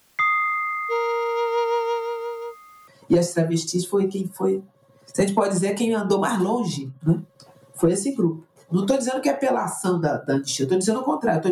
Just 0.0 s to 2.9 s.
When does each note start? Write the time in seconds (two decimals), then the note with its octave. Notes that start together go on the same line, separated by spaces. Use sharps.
0.19 D#6 C7
0.89 A#4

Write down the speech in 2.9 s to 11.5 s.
E as travestis foi quem foi a gente pode dizer quem andou mais longe né, foi esse grupo. Não estou dizendo que é pela ação da, da anistia, estou dizendo o contrário, estou